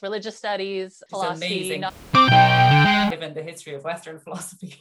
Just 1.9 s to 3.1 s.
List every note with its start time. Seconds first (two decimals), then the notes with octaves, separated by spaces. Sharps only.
2.15 C4 D6
2.28 B1 D#4 G5
2.70 D3
2.85 G#3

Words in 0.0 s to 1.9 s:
religious studies. It's philosophy, amazing not...